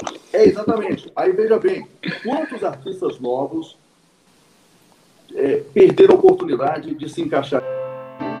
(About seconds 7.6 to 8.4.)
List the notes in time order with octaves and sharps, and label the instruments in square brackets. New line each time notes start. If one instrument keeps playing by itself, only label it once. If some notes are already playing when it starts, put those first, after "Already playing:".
Already playing: [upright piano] C3 A3 [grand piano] C4
[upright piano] C3 A3 D4 G4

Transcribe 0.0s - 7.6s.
É, exatamente. Aí veja bem, quantos artistas novos é, perderam a oportunidade de se encaixar